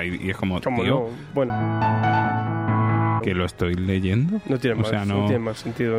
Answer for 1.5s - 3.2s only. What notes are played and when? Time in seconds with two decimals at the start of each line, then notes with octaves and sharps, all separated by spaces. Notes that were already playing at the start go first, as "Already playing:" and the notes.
Already playing: A2 F#5
1.60 E3
1.81 A2 A5
2.03 E3 F#5
2.13 A5
2.24 A2 F#5
2.47 E3
2.68 A2
2.89 E3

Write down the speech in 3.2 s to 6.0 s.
que lo estoy leyendo. No tiene, o más, sea, no, no, tiene más sentido.